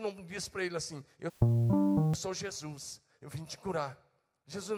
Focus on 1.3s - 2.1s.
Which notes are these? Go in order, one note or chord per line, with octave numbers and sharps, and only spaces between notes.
A#2
G3 D4
D#3